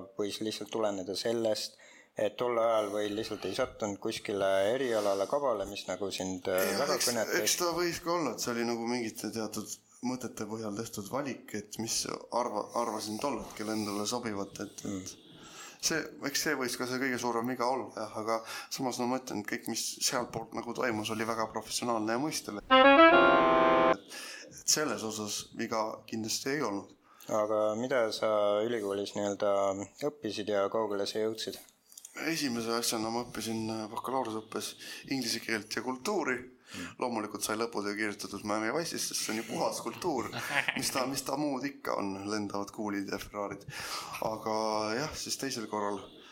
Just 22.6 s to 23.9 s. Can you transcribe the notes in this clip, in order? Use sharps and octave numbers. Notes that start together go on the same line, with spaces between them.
C4
C#4
E4
E2 C3 F3 C#4 F4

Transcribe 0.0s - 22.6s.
võis lihtsalt tuleneda sellest, et tol ajal või lihtsalt ei sattunud kuskile erialale kabale, mis nagu sind äh, ja, väga kõnetas? eks ta võis ka olla, et see oli nagu mingite teatud mõtete põhjal tehtud valik, et mis arva, arvasin tol hetkel endale sobivat, et mm., et see, eks see võis ka see kõige suurem viga olla jah, aga samas no ma ütlen, et kõik, mis sealtpoolt nagu toimus, oli väga professionaalne ja mõistev,